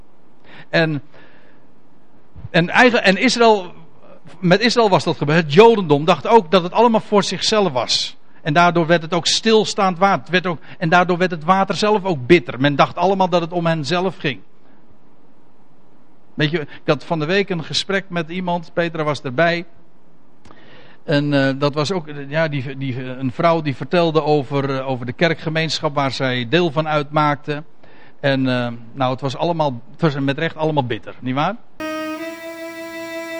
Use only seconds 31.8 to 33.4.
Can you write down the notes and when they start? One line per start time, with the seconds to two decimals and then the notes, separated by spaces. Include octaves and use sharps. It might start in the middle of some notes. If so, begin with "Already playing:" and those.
Already playing: D#4
32.19 E4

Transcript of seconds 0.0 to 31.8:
En, en, en Israël, met Israël was dat gebeurd. Het Jodendom dacht ook dat het allemaal voor zichzelf was. En daardoor werd het ook stilstaand water. Werd ook, en daardoor werd het water zelf ook bitter. Men dacht allemaal dat het om hen zelf ging. Weet je, ik had van de week een gesprek met iemand, Petra was erbij. En uh, dat was ook ja, die, die, een vrouw die vertelde over, uh, over de kerkgemeenschap waar zij deel van uitmaakte. En uh, nou, het was allemaal, het was met recht allemaal bitter, nietwaar?